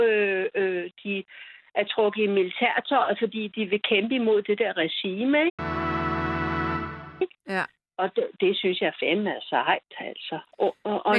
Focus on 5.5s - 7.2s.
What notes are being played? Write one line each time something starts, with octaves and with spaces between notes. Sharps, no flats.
E2 D3 E3 A3 F#4 E5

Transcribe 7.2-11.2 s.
ikke? Ja. Og det, det synes jeg fandme er sejt, altså. Og, og, og